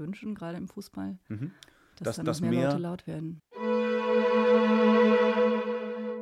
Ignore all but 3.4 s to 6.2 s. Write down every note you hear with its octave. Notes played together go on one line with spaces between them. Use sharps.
A3 B4